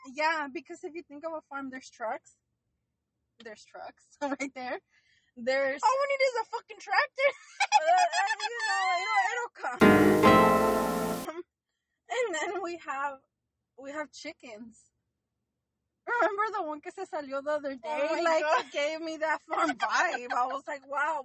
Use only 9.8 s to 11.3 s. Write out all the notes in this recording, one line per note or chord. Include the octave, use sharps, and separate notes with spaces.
B1 G#2 D#3 G#3 D4
A#1 G#3 A3 C4 A4 E5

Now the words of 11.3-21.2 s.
come. And then we have we have chickens. Remember the one que se salió the other day? Oh like God. it gave me that farm vibe. I was like, wow,